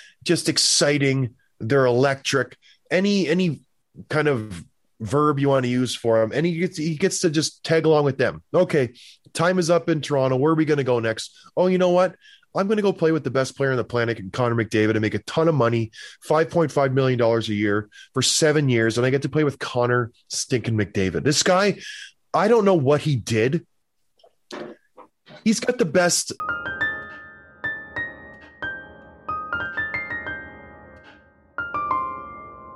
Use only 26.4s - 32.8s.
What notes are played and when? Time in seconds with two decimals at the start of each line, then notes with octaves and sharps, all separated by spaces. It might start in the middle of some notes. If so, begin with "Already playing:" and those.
Already playing: D#6
26.49 F6
26.66 G6
26.81 A6
27.64 A6
27.96 A#6
28.62 G6
29.29 D#6
29.53 F6
29.60 G6
29.77 A6
29.94 C7
30.10 A#6
30.27 G6
31.58 F6
31.74 D6
31.91 C6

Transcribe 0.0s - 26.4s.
just exciting. They're electric. Any any kind of verb you want to use for him, and he gets he gets to just tag along with them. Okay, time is up in Toronto. Where are we going to go next? Oh, you know what? I'm going to go play with the best player on the planet, Connor McDavid, and make a ton of money, $5.5 million a year for seven years. And I get to play with Connor stinking McDavid. This guy, I don't know what he did. He's got the best.